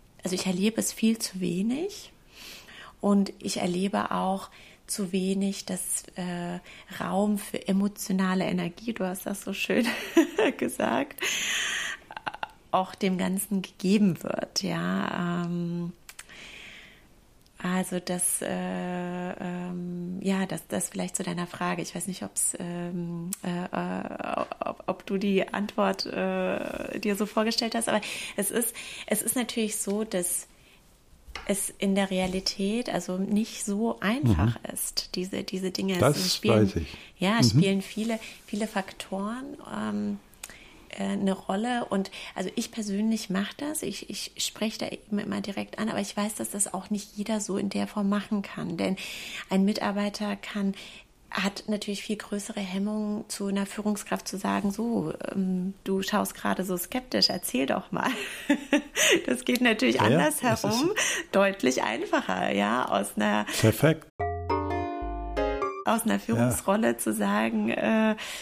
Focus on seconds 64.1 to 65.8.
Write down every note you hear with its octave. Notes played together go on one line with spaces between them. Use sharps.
F2 G#4 F5
D4 G4 A4 A#5
F4
G#1
C#4 G#4 C5 D#5
G4 D6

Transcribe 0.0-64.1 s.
also ich erlebe es viel zu wenig und ich erlebe auch zu wenig das äh, Raum für emotionale Energie, du hast das so schön gesagt, auch dem Ganzen gegeben wird. Ja, ähm, also das, äh, ähm, ja, das, das vielleicht zu deiner Frage. Ich weiß nicht, ob's, ähm, äh, äh, ob, ob du die Antwort äh, dir so vorgestellt hast, aber es ist, es ist natürlich so, dass es in der Realität also nicht so einfach mhm. ist, diese, diese Dinge. Das spielen, weiß ich. Ja, mhm. spielen viele, viele Faktoren ähm, äh, eine Rolle. Und also ich persönlich mache das. Ich, ich spreche da immer, immer direkt an, aber ich weiß, dass das auch nicht jeder so in der Form machen kann. Denn ein Mitarbeiter kann hat natürlich viel größere Hemmungen zu einer Führungskraft zu sagen, so, ähm, du schaust gerade so skeptisch, erzähl doch mal. das geht natürlich ja, andersherum, deutlich einfacher, ja, aus einer, Perfekt.